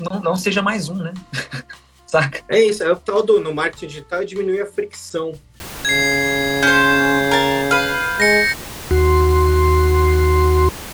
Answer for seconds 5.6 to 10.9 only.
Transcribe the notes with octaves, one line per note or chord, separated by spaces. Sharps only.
C#3 G#6 C7
C#4 C5 G6
A#4 A5
B4 F5
G#3 A#6 C#7
D#2 F#4 C6